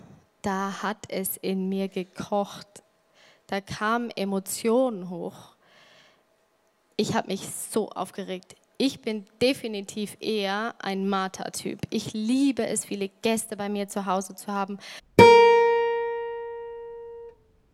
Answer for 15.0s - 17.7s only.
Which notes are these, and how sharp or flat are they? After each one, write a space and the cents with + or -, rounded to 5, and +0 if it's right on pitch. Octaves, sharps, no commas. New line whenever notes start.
A#4 +5